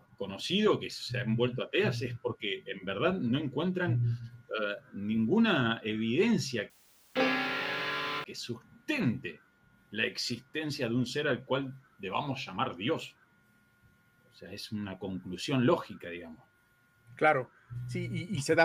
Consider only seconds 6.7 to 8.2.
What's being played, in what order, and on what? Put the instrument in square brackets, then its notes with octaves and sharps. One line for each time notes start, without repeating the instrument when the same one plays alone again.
[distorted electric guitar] D3 C#4 [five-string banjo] C4 G4